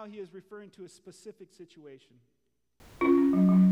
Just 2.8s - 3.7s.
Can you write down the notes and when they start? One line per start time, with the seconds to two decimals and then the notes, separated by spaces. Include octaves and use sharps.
3.01 C#4 F4
3.18 C#4
3.33 F#3
3.49 F#3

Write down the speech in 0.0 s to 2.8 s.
he is referring to a specific situation.